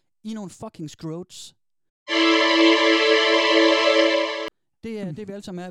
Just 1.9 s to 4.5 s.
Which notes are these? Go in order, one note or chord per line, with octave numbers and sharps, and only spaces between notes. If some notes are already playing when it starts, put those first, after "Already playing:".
E4 A4 C#5 D5 B5 C6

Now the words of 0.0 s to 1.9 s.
I er nogle fucking scrotes.